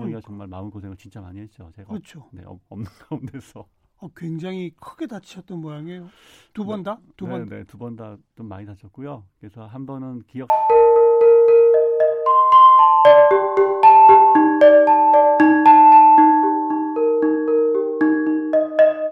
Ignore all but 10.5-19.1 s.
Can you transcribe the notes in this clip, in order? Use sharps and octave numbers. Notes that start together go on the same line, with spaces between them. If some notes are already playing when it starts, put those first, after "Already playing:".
Already playing: D#5 A5
A#4
A#4
A#4
A#4
D#5
D#5
C6
C6
A5
D5
G4
G4
A5
G4
D#4
D5
A5
D5
D#4
A5
A5
D#4
G4
D#4
A#4
D#4
A#4
G4
D#4
D#4
D#5
D#5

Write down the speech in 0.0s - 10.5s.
그러니까. 정말 마음 고생을 진짜 많이 했죠. 제가. 그렇죠. 네, 없- 없는 가운데서. 어, 굉장히 크게 다치셨던 모양이에요. 두번 다? 두 네, 번. 네, 두번다좀 많이 다쳤고요. 그래서 한 번은 기억